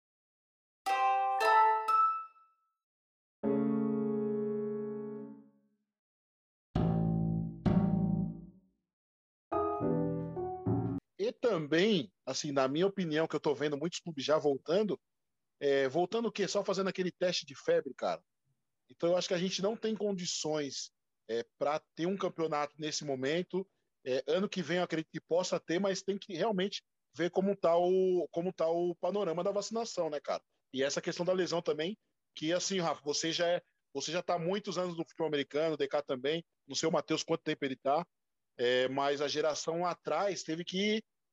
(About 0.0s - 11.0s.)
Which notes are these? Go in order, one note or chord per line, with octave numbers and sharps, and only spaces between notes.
G4 C5
A4 E5 A#5 B5
E6
C#3 G#3 A3 C#4 G#4
A1 B2
A1 F#3 G3
E4 G#4 F5 G#5 D#6
E1 B3 D4 G4
F#4 F#5
A#1 F#2 C3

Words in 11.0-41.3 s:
e também, assim, na minha opinião, que eu estou vendo muitos clubes já voltando, é, voltando o quê? Só fazendo aquele teste de febre, cara. Então eu acho que a gente não tem condições é, para ter um campeonato nesse momento. É, ano que vem eu acredito que possa ter, mas tem que realmente ver como está o como tá o panorama da vacinação, né, cara? E essa questão da lesão também, que assim, Rafa, você já é você já está muitos anos no futebol americano, o DK também. Não sei o Matheus quanto tempo ele está, é, mas a geração lá atrás teve que